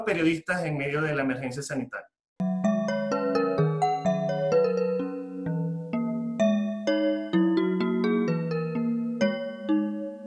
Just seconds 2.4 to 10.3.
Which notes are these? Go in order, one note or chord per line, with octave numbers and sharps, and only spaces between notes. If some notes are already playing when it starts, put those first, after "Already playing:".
Already playing: D#3 F#3 E5 F#5
G#3 E5
C#5
C#4 B4
A#4
D#3 G#4
F#5
F#3 E5
C#5
F#3 B4
A#4
B4
C#4
E3
A#3
G#3 E5
D#4 C#5
F#3 E4
F#4
A#3 F#4
G#4
E3 B4
A#4
A#3
G#3 C#5
D#4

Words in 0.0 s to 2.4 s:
periodistas en medio de la emergencia sanitaria.